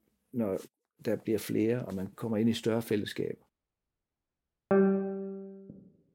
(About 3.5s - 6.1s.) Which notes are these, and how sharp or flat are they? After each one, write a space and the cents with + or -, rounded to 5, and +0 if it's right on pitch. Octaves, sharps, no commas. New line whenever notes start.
G3 -15